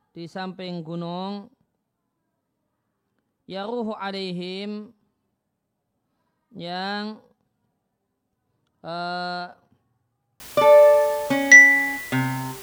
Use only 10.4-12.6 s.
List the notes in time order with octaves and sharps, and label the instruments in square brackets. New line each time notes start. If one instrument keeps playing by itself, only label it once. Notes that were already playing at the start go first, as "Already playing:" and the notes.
[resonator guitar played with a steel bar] A4 D5
C#4
[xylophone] B6
[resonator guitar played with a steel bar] C3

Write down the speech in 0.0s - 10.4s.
di samping gunung. Yaruhu alaihim yang uh,